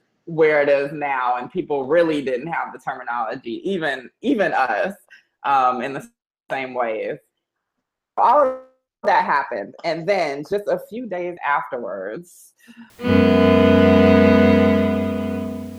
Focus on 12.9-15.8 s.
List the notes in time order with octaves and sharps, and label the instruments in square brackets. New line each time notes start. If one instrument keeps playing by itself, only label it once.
[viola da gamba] F#2 G#3 B3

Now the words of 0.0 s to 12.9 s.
where it is now, and people really didn't have the terminology, even even us, um, in the same ways. All of that happened. And then just a few days afterwards,